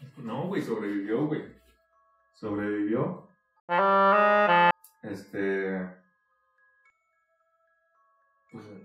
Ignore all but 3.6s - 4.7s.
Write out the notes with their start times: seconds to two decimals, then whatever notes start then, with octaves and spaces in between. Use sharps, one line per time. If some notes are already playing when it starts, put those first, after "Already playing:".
3.70 F3
3.79 G3
4.13 G#3
4.48 F3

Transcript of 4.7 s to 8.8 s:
Este. Pues